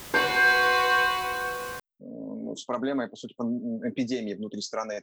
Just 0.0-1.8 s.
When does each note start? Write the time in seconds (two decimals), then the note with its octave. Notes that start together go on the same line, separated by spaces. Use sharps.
0.14 F#4 B4 C5